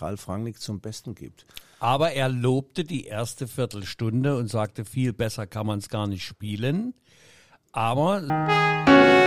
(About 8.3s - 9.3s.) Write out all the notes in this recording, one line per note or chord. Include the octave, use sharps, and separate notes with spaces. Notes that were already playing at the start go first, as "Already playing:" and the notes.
Already playing: D#3
G#4
C#4 F#4